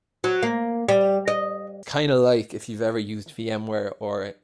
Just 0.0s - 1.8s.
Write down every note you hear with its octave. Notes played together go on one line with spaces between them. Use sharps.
F#3
A#3
G3
D#5